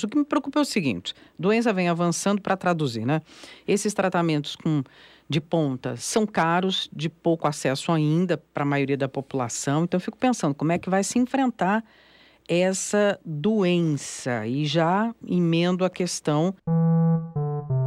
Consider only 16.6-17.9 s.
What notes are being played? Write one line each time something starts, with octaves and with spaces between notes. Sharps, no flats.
E3
D3
C3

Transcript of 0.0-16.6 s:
O que me preocupa é o seguinte: doença vem avançando para traduzir, né? Esses tratamentos com de ponta são caros, de pouco acesso ainda para a maioria da população. Então, eu fico pensando como é que vai se enfrentar essa doença. E já emendo a questão